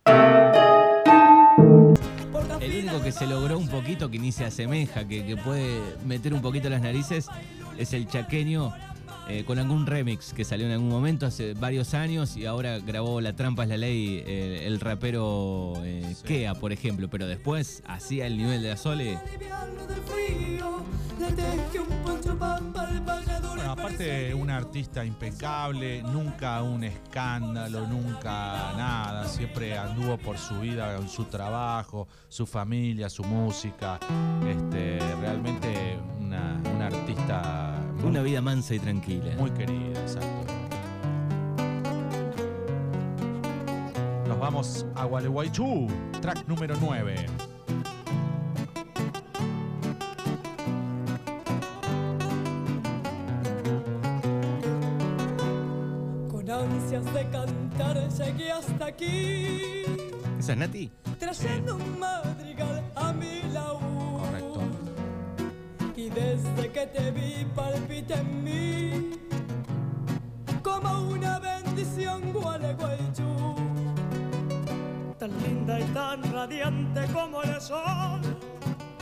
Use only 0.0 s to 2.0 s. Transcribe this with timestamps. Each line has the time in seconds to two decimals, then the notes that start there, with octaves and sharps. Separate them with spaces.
0.06 C3 A3 A#3 E5
0.53 G#4 D#5
1.05 D#4 A5
1.58 D#3 A3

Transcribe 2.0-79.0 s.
Por la El único que se logró un poquito, que ni se asemeja, que, que puede meter un poquito las narices, es el chaqueño eh, con algún remix que salió en algún momento hace varios años y ahora grabó La Trampa es la Ley, eh, el rapero eh, Sí. Kea, por ejemplo, pero después hacía el nivel de la Sole. Bueno, aparte un artista impecable, nunca un escándalo, nunca nada, siempre anduvo por su vida, en su trabajo, su familia, su música. Este, realmente una, una artista muy, Una vida mansa y tranquila. muy querida, exacto. Nos vamos a Gualeguaychú, track número 9. Con ansias de cantar llegué hasta aquí, ¿Esa es Nati? trayendo un madrigal que te vi palpita en mí, como una bendición Gualeguaychú. Tan linda y tan radiante como el sol,